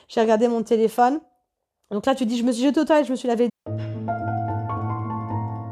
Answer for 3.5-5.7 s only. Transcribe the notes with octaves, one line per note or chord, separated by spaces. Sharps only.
A2 D#5
A3
F5
A2
F#5
A2 A5
C#6
A2
C6
A3
A5
A2 A#5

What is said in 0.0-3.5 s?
J'ai regardé mon téléphone. Donc là, tu dis, je me suis jeté au toilette, je me suis lavé les